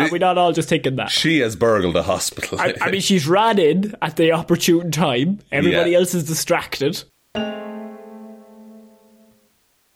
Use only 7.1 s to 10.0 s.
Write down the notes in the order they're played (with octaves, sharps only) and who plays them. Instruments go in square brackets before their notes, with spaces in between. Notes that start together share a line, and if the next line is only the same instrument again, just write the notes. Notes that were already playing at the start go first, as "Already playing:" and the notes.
[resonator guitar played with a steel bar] G#3 C4 [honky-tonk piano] A3 F7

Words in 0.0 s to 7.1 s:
Are we not all just taking that? she has burgled a hospital. I, I mean, she's ran in at the opportune time. Everybody Yeah. else is distracted.